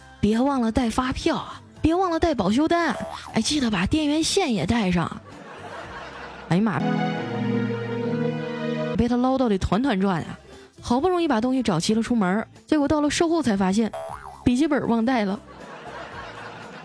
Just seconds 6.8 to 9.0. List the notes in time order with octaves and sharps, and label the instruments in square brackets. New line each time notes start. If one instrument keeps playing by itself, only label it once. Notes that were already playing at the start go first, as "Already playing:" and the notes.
Already playing: [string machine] C#3 E3 G#3 B3 G#4 F#5
A#2 G#3 B3 A#4
D#3 A#3 B4
D#5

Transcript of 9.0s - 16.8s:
被他唠叨的团团转啊！好不容易把东西找齐了出门，结果到了售后才发现笔记本忘带了。